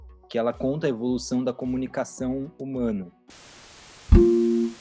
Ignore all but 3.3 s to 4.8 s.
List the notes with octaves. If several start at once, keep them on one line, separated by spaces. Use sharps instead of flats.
A#3 F4